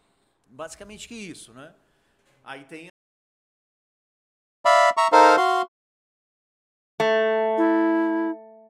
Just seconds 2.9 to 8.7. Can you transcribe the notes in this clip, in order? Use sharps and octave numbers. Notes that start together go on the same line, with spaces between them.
D5 E5 F5 B5
E5 A#5 C#6
D#4 A4 A#4 C5 F5
F#4 F5 C6
A3
E4